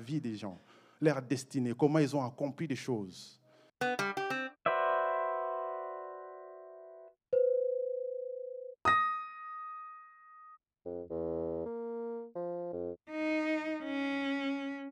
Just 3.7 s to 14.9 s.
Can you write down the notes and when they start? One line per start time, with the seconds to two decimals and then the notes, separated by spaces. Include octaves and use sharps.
3.81 B3
3.99 G3
4.17 G4
4.30 C4
4.66 F#4 B4 C5 D5 E5
7.33 B4 C5
8.85 D#6 A#6
10.85 F2
11.10 E2
11.66 A#3
12.35 F3
12.73 F2
13.10 D#4
13.84 C#4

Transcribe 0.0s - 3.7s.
vie des gens, leur destinée, comment ils ont accompli des choses.